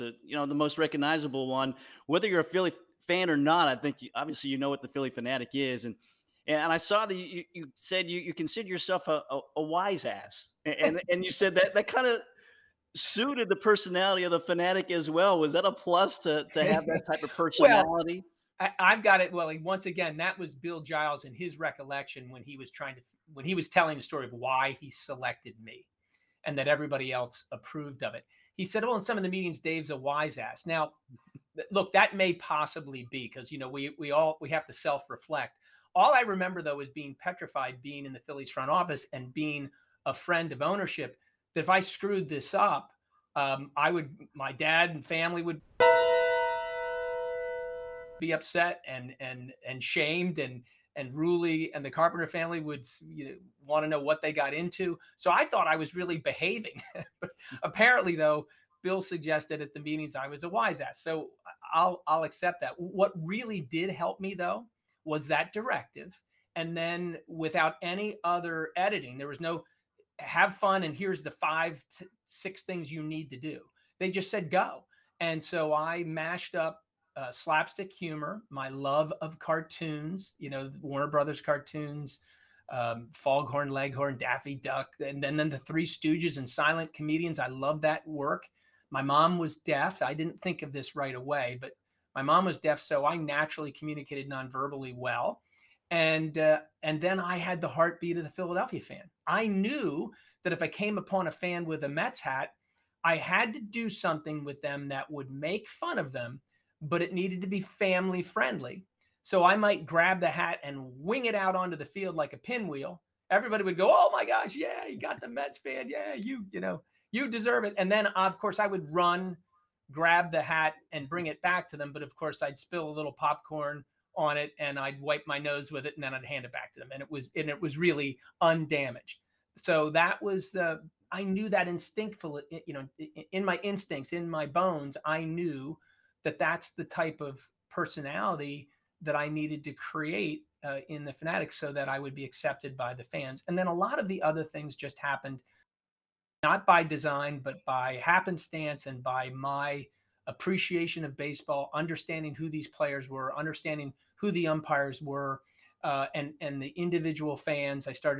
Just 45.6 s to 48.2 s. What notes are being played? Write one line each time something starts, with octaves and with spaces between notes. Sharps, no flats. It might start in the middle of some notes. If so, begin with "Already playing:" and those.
B4 E5 A#5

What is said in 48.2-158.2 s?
be upset and and and shamed, and and Ruly and the Carpenter family would you know, want to know what they got into. So I thought I was really behaving. but apparently, though, Bill suggested at the meetings I was a wise ass. So I'll I'll accept that. What really did help me though was that directive. And then without any other editing, there was no have fun and here's the five six things you need to do. They just said go. And so I mashed up uh, slapstick humor, my love of cartoons, you know, Warner Brothers cartoons, um, Foghorn Leghorn, Daffy Duck, and then, then the Three Stooges and silent comedians. I love that work. My mom was deaf. I didn't think of this right away, but my mom was deaf, so I naturally communicated nonverbally well. And uh, and then I had the heartbeat of the Philadelphia fan. I knew that if I came upon a fan with a Mets hat, I had to do something with them that would make fun of them, but it needed to be family friendly. So I might grab the hat and wing it out onto the field like a pinwheel. Everybody would go, "Oh my gosh, yeah, you got the Mets fan. Yeah, you, you know, you deserve it. And then, of course, I would run, grab the hat, and bring it back to them. But of course, I'd spill a little popcorn on it, and I'd wipe my nose with it, and then I'd hand it back to them. And it was and it was really undamaged. So that was the I knew that instinctfully, you know, in my instincts, in my bones, I knew that that's the type of personality that I needed to create uh, in the Fanatics so that I would be accepted by the fans. And then a lot of the other things just happened not by design, but by happenstance and by my appreciation of baseball, understanding who these players were, understanding who the umpires were, uh, and and the individual fans. I started